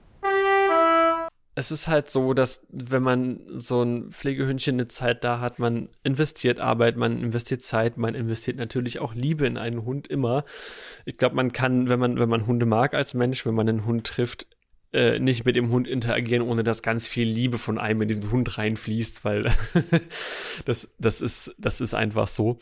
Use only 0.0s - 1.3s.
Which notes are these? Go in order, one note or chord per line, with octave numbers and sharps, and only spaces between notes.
G4
E4